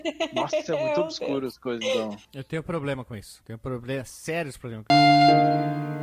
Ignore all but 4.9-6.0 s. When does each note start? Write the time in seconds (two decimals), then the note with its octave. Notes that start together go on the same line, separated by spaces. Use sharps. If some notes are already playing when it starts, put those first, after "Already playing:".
Already playing: D3 D4 F5
5.28 D#3 D#4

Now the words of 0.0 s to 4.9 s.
Nossa, é muito obscuro as coisas, então. Eu tenho problema com isso. Tenho problema, sérios problemas.